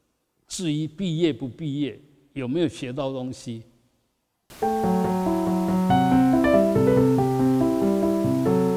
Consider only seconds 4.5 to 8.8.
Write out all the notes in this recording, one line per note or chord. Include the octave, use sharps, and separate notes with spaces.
A3 G5
F#3
F#3
E4
F#3
F#3
C3 F#5
C4
E4
D5
G3 E5
C3 A4
B4
C3 A4
C3 G4
C4
E4
G3
E4
C3
F#3 A4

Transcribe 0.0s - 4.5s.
至于毕业不毕业，有没有学到东西，